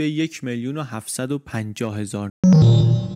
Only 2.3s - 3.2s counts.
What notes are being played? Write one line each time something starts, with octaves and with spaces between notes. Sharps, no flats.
F#3
D#3
A#2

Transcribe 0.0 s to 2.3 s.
به یک میلیون و 750 هزار